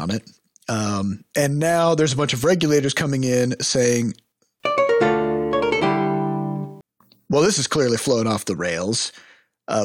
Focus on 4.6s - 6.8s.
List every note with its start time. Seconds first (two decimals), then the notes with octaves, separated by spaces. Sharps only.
4.65 D5
4.78 C#5
4.89 A#4
5.01 D2 D3 A3 F4 A4
5.53 C#5
5.62 A#4
5.72 A4
5.81 D3 G3 E4 G4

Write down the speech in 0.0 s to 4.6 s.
on it um, and now there's a bunch of regulators coming in saying